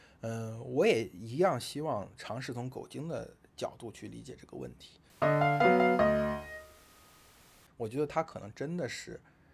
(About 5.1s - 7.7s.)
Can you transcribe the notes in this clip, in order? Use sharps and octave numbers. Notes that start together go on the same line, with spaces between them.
D3 D#5
F5
F#3 B3 F5
F5
D2 D#5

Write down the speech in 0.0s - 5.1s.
嗯，我也一样希望尝试从狗精的角度去理解这个问题。